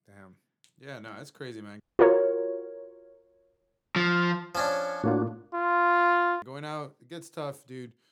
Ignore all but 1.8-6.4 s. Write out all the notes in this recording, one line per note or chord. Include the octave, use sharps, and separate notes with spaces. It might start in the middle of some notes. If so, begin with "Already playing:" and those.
F4 F#4 A#4 C#5
F3
F3 C#4 D4 C#5
A2 A#3 D4 F4 F#4
F4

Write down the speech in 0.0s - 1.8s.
damn. Yeah, no, it's crazy, man.